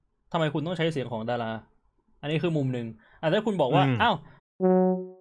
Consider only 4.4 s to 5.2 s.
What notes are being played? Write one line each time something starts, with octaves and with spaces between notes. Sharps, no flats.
F#3